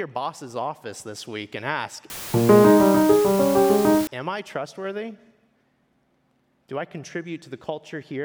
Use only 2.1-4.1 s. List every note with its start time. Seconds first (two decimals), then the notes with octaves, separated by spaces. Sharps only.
2.34 A#2
2.49 G#3
2.64 D#4
2.80 G3
2.94 D#4
3.09 G#4
3.25 G3
3.39 C#4
3.55 G4
3.70 G#3
3.85 D#4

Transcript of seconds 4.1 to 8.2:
Am I trustworthy? Do I contribute to the culture here